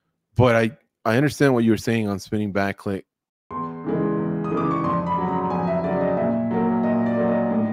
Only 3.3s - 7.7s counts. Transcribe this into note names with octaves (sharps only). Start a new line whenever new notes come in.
E2 C6
C#3 E3 G#3
E2
D#6
C#3 E3 G#3
D6
C#6
F2 C6
B5
C#3 F#3
A#5
F2 G#5
E5
C#3 F#3 D5
D#5
A#2 E5
F#3 A#3
A#2 D#5
D5
F#3 A#3
D#5
A2